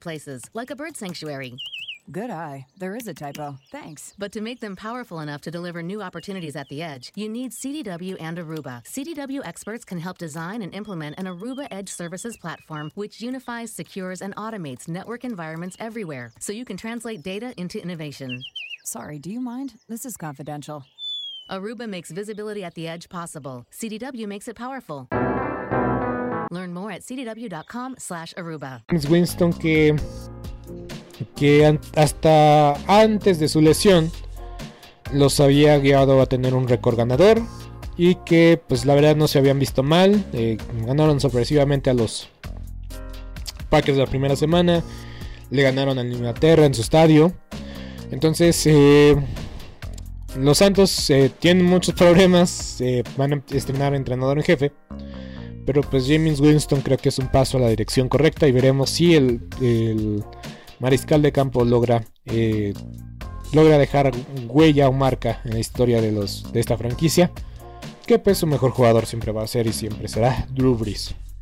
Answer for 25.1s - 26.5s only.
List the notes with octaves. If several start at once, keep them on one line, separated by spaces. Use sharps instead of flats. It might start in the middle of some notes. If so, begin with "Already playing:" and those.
C2 B2 G3 E4
C4
D4
C2 B2 G3 C4
B3
E3 A3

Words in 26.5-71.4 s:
Learn more at cdw.com/aruba. Winston que que hasta antes de su lesión los había guiado a tener un récord ganador y que pues la verdad no se habían visto mal. Eh, ganaron sorpresivamente a los Packers la primera semana. Le ganaron a Inglaterra en su estadio. Entonces, eh, los Santos eh, tienen muchos problemas, eh, van a estrenar entrenador en jefe, pero pues James Winston creo que es un paso a la dirección correcta y veremos si el, mariscal de campo logra, eh, logra dejar huella o marca en la historia de, los, de esta franquicia, que pues su mejor jugador siempre va a ser y siempre será Drew Brees.